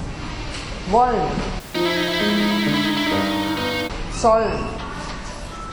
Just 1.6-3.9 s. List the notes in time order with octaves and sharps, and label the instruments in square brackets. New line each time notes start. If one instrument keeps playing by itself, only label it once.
[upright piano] F3 [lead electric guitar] D#4
[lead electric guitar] E4
D#4
E4
[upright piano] G#3 [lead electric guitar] D#4
[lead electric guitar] E4
D#4
E4
[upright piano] D3 [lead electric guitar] D#4
[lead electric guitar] E4
D#4
E4
[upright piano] G2 [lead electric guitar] D#4
[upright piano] B3 [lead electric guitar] D#4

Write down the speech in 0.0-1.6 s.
wollen,